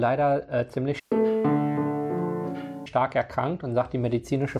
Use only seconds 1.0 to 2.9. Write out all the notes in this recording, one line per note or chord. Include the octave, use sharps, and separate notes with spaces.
A3
D3
D3
F3
C#4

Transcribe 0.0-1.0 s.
leider äh, ziemlich